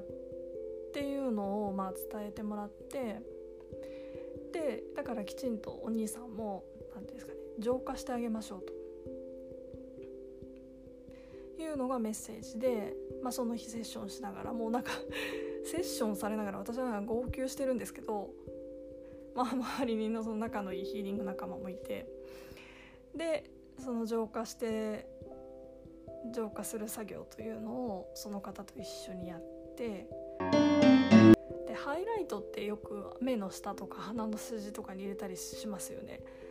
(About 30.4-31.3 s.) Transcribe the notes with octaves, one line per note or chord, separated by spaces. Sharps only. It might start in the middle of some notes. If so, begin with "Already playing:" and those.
Already playing: F#2 F#3
D4
C4
A2 F#3 E4